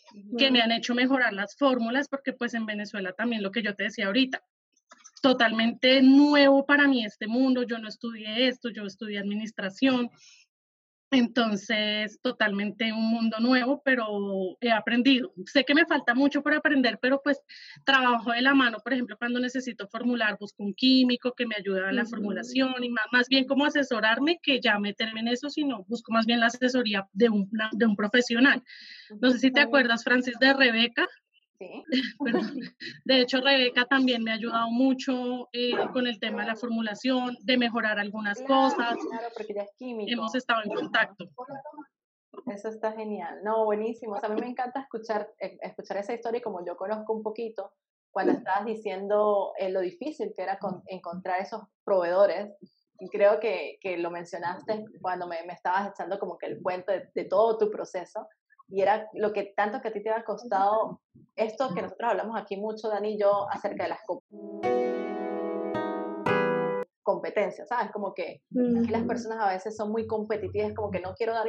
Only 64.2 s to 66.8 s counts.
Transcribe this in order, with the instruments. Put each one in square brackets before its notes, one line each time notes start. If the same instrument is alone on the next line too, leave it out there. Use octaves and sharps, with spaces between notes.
[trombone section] G3 G#3 E4
[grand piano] B3 F#4
[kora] D#4
[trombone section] E3 B3 [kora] G3 G#4 [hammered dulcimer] B4